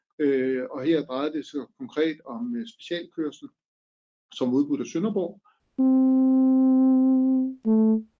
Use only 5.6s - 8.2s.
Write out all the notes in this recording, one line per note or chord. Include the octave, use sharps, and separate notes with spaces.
C4
A3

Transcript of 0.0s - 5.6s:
Øh, og her drejer det sig konkret om øh, specialkørsel, som udbudt af Sønderborg.